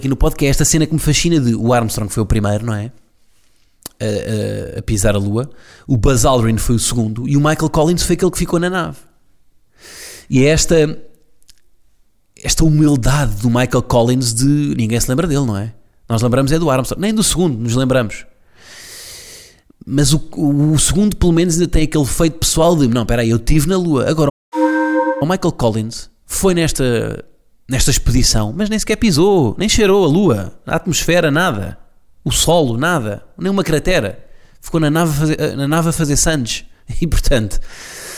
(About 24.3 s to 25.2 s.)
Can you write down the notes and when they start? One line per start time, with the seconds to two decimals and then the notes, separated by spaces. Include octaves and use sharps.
24.54 D#4 C5